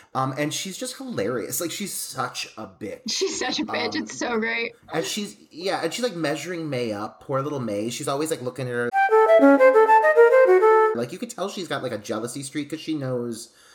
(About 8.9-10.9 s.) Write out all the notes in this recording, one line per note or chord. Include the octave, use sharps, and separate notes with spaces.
G5
A4
E5
C#4
C5
A4
A5
D#5
A#4
C5
F#4
A4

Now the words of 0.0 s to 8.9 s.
Um, and she's just hilarious. Like, she's such a bitch. She's such a bitch. Um, it's so great. And she's yeah, and she's like measuring May up. Poor little May. She's always like looking at her.